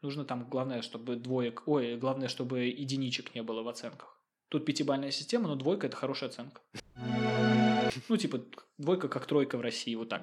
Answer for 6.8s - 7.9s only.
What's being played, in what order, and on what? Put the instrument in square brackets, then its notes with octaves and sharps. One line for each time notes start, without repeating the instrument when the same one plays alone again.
[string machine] B2 A3 F#5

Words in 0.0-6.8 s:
Нужно там главное, чтобы двоек, ой, главное, чтобы единичек не было в оценках. Тут пятибальная система, но двойка– это хорошая оценка.